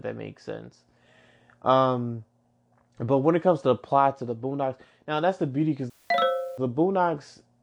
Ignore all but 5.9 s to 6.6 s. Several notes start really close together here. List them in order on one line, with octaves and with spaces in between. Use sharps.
F5 C#5 E6 C5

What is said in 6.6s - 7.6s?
the Boondocks,